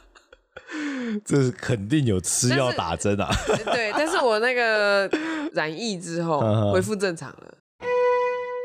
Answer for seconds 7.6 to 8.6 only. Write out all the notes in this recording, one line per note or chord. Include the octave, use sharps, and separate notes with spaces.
B4